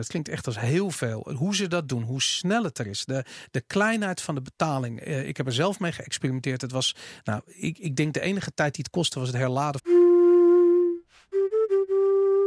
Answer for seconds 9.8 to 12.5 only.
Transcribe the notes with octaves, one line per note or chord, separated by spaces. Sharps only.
F4
G4
A4
G4
G4